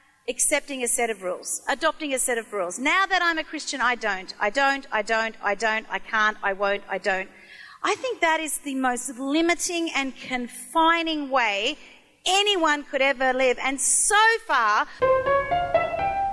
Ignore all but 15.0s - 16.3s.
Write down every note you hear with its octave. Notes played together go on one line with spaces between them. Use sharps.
C5
C#5
F5
E5
G5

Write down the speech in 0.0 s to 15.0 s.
accepting a set of rules, adopting a set of rules. Now that I'm a Christian, I don't. I don't, I don't, I don't, I can't, I won't, I don't. I think that is the most limiting and confining way anyone could ever live. And so far